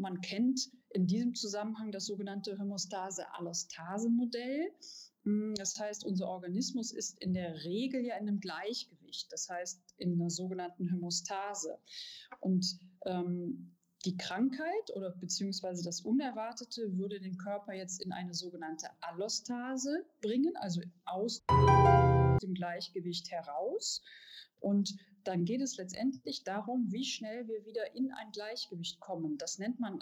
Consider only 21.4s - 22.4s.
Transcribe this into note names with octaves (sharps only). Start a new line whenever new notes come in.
E2 C3 E3 B5
G5
F5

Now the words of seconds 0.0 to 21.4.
man kennt in diesem Zusammenhang das sogenannte Hämostase-Allostase-Modell. Hm, das heißt, unser Organismus ist in der Regel ja in einem Gleichgewicht, das heißt in einer sogenannten Hämostase. Und ähm, die Krankheit oder beziehungsweise das Unerwartete würde den Körper jetzt in eine sogenannte Allostase bringen, also aus